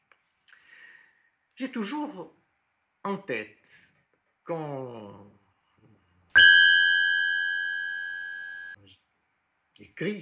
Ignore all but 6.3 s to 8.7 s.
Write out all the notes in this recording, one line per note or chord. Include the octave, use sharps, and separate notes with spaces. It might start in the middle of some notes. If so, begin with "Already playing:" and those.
G6 G#6 F#7 G7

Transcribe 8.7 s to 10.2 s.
j'écris